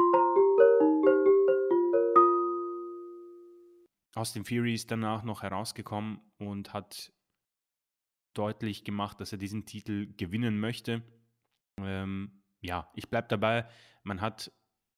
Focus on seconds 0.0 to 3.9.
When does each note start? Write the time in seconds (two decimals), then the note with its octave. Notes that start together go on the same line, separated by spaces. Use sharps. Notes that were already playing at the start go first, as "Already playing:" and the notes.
Already playing: F4 C6
0.13 C5 A#5
0.36 G4
0.58 A#4 C#5
0.80 D#4
1.03 G4 C5
1.26 G4
1.48 C5
1.71 F4
1.93 A#4 C#5
2.16 F4 D#6